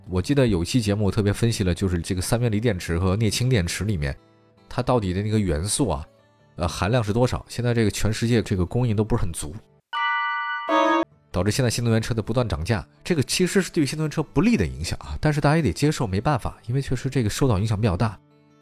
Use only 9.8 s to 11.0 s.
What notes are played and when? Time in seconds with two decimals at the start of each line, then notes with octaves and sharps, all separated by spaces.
9.93 A#5 D6 F#6 B6
10.69 D#4 E4 C#5